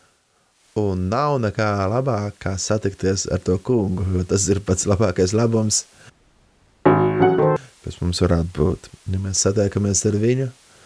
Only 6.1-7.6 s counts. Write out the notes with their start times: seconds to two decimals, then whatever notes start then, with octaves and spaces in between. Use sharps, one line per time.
6.85 G#1 F#4
7.20 A1 F#3 F#5
7.38 D#3 A4 C5